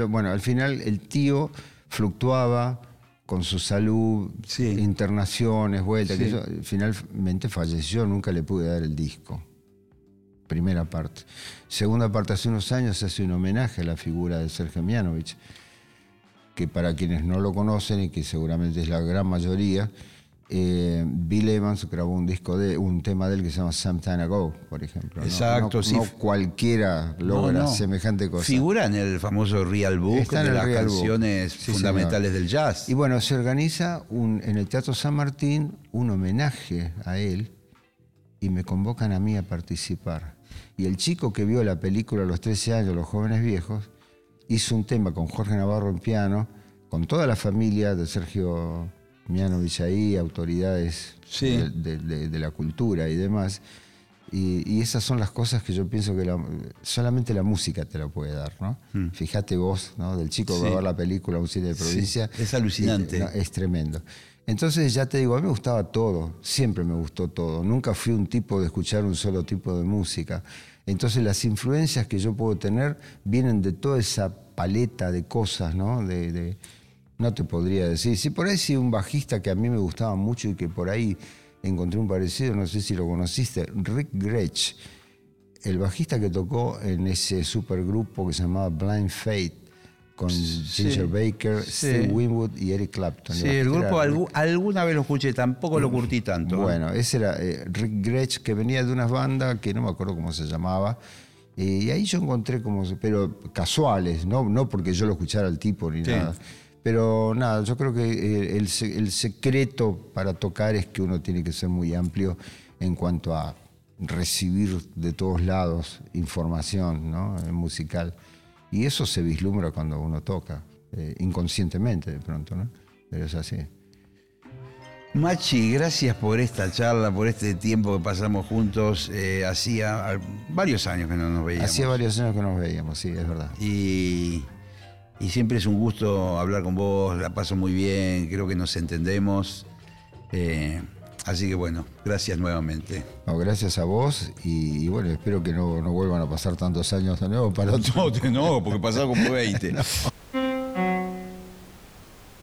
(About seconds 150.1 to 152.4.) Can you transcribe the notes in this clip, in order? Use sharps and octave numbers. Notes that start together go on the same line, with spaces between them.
C4
F#3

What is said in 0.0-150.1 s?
yo. Bueno, al final el tío fluctuaba con su salud, internaciones, vueltas, finalmente falleció, nunca le pude dar el disco primera parte. Segunda parte, hace unos años se hace un homenaje a la figura de Sergio Mianovich, que para quienes no lo conocen y que seguramente es la gran mayoría, eh, Bill Evans grabó un disco de un tema de él que se llama Some Time Ago, por ejemplo. Exacto, no, sí. No cualquiera logra semejante cosa. Figura en el famoso Real Book de las canciones fundamentales del jazz. Y bueno, se organiza un, en el Teatro San Martín un homenaje a él y me convocan a mí a participar. Y el chico que vio la película a los 13 años, Los jóvenes viejos, hizo un tema con Jorge Navarro en piano, con toda la familia de Sergio Miano ahí, autoridades de, la cultura y demás. Y, esas son las cosas que yo pienso que solamente la música te lo puede dar, ¿no? Mm. Fíjate vos, ¿no? Del chico que va a ver la película Un cine de provincia. es alucinante. es tremendo. Entonces ya te digo, a mí me gustaba todo, siempre me gustó todo. Nunca fui un tipo de escuchar un solo tipo de música. Entonces las influencias que yo puedo tener vienen de toda esa paleta de cosas, ¿no? De, no te podría decir. Si por ahí sí un bajista que a mí me gustaba mucho y que por ahí encontré un parecido, no sé si lo conociste, Rick Gretsch, el bajista que tocó en ese supergrupo que se llamaba Blind Fate, con Ginger Baker, Steve Winwood y Eric Clapton. Sí, el grupo alguna vez lo escuché, tampoco lo curtí tanto. Bueno, ese era eh, Rick Gretsch, que venía de unas bandas que no me acuerdo cómo se llamaba. y ahí yo encontré como, pero casuales, no, no porque yo lo escuchara al tipo ni nada. Pero nada, yo creo que eh, el, secreto para tocar es que uno tiene que ser muy amplio en cuanto a recibir de todos lados información ¿no? musical. Y eso se vislumbra cuando uno toca, eh, inconscientemente de pronto, ¿no? Pero es así. Machi, gracias por esta charla, por este tiempo que pasamos juntos. Eh, hacía varios años que no nos veíamos. Hacía varios años que no nos veíamos, sí, es verdad. Y y siempre es un gusto hablar con vos, la paso muy bien, creo que nos entendemos. Eh, así que bueno, gracias nuevamente. gracias a vos y, bueno, espero que no, vuelvan a pasar tantos años de nuevo para otro. No, no porque pasaron como 20.